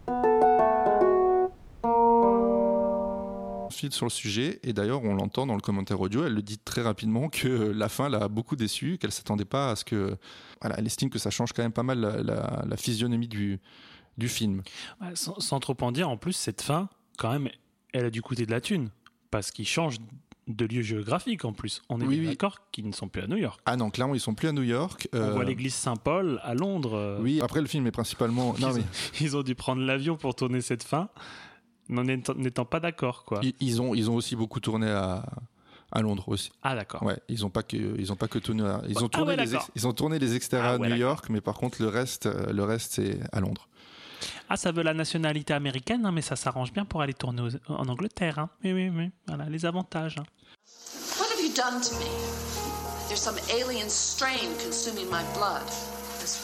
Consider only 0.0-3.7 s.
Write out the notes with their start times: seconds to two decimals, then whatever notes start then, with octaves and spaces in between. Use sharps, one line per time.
0.08 B3
0.23 A4
0.41 F#5
0.59 A3
0.86 G#3
1.01 F#4
1.84 A#3
2.22 G3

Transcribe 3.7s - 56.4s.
filtre sur le sujet, et d'ailleurs on l'entend dans le commentaire audio, elle le dit très rapidement que la fin l'a beaucoup déçue, qu'elle s'attendait pas à ce que, voilà, elle estime que ça change quand même pas mal la, physionomie du, du film. Sans, sans trop en dire, en plus, cette fin, quand même, elle a dû coûter de la thune. Parce qu'ils changent de lieu géographique en plus. On est Oui, bien oui. d'accord qu'ils ne sont plus à New York. Ah non, clairement ils sont plus à New York. On euh, voit l'église Saint-Paul à Londres. euh, Oui, après le film est principalement. Non ils, mais ils ont dû prendre l'avion pour tourner cette fin, n'étant pas d'accord, quoi. ils, ils ont ils ont aussi beaucoup tourné à à Londres aussi. Ah, d'accord. Ouais, ils ont pas que ils ont pas que tourné à- ils ont Ah tourné ouais, les ex- ils ont tourné les extérieurs Ah ouais, à New. York, mais par contre le reste euh, le reste c'est à Londres. Ah, ça veut la nationalité américaine, hein, mais ça s'arrange bien pour aller tourner aux- en Angleterre. Hein. Oui, oui, oui. Voilà, les avantages. hein. What have you done to me? There's some alien strain consuming my blood. That's